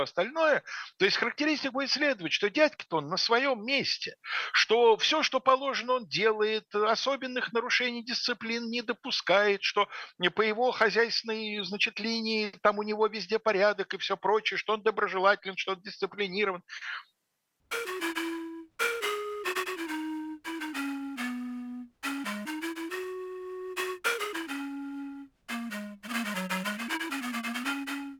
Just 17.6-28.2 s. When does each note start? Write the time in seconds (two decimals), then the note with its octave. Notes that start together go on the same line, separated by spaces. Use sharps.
17.72 A#4
17.86 F#4
18.01 E4
18.15 E4
18.80 A#4
19.02 G#4
19.45 F#4
19.56 F#4
19.66 F#4
19.77 E4
19.88 D#4
20.45 E4
20.60 D#4
20.74 C#4
21.17 B3
22.04 C#4
22.25 G#3
22.46 D#4
22.61 E4
22.76 E4
22.90 F#4
23.77 F#4
24.05 A#4
24.19 G#4
24.34 E4
24.48 C#4
25.49 A#3
25.71 G#3
26.03 G#3
26.09 B3
26.14 A#3
26.25 G#3
26.35 F#3
26.50 F#3
26.65 G#3
26.79 A#3
26.89 E4
27.00 E4
27.11 C#4
27.22 B3
27.33 A#3
27.44 A#3
27.54 B3
27.65 C#4
27.87 C#4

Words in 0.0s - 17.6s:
остальное, то есть характеристик будет следовать, что дядька-то он на своем месте, что все, что положено, он делает, особенных нарушений дисциплин не допускает, что по его хозяйственной, значит, линии там у него везде порядок и все прочее, что он доброжелателен, что он дисциплинирован.